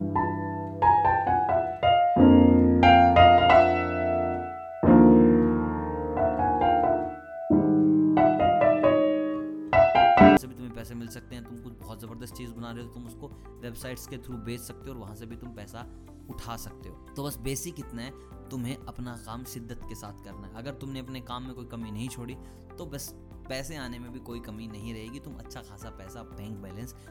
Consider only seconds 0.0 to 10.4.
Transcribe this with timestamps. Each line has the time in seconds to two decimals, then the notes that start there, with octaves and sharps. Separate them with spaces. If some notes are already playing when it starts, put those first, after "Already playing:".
Already playing: G2 E3 G3
0.16 A5 B5
0.82 G#5 A#5
1.05 G5 A5
1.27 F#5 G#5
1.49 E5 F#5
1.83 D#5 F5
2.16 F2 D3 F3 A#3
2.83 F5 G5
3.16 D#5 F5
3.38 F5
3.49 E5 F#5
4.83 D#2 D3 F3 A#3
6.17 E5 F#5
6.39 F#5 G#5
6.61 F5 G5
6.83 E5 F#5
7.50 G#2 D#3 G3
8.17 E5 F#5
8.39 D#5 F5
8.61 D5 E5
8.83 C#5 D#5
9.73 E5 F#5
9.95 F5 G5
10.17 D3 G3 E5 F#5